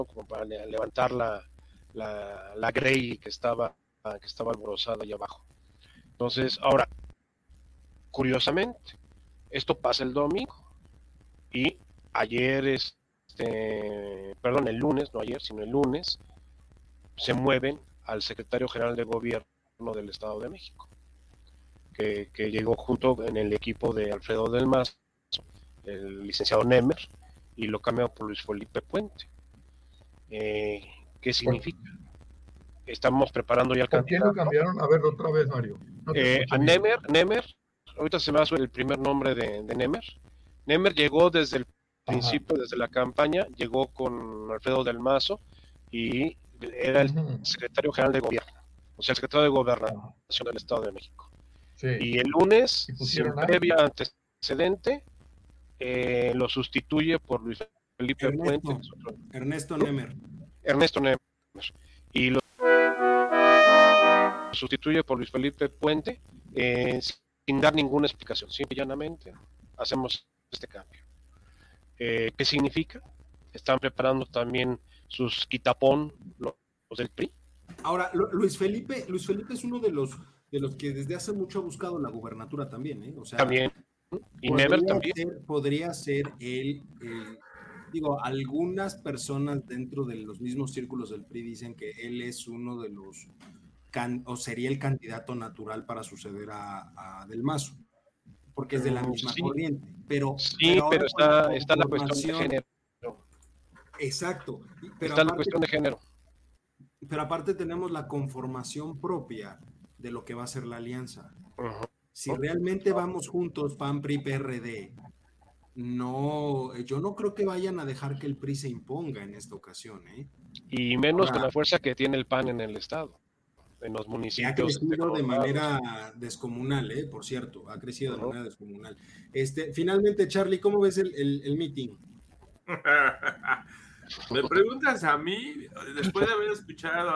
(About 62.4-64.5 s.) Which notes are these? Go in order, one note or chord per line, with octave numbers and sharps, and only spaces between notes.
B3 E4 G4 B4
B3 F#4
B3 E4 G4 D#5
A3 C4 D#4
G3 B3 D#4 G4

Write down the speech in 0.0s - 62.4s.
Como para levantar la, la, Grey que estaba, que estaba alborozada ahí abajo. Entonces, ahora, curiosamente, esto pasa el domingo y ayer, este, perdón, el lunes, no ayer, sino el lunes, se mueven al secretario general de gobierno del Estado de México, que, llegó junto en el equipo de Alfredo del Mazo, el licenciado Nemer, y lo cambió por Luis Felipe Puente. Eh, ¿Qué significa? Estamos preparando ya el ¿Por qué lo cambiaron? A ver, otra vez, Mario. Eh, a Nemer, Nemer, ahorita se me va a el primer nombre de, Nemer. Nemer llegó desde el principio, desde la campaña, llegó con Alfredo del Mazo y era el secretario general de gobierno, o sea, el secretario de gobernación del Estado de México. Y el lunes, sin previa antecedente, eh, lo sustituye por Luis Felipe Puente. Ernesto Nemer. Ernesto Nemer. Y lo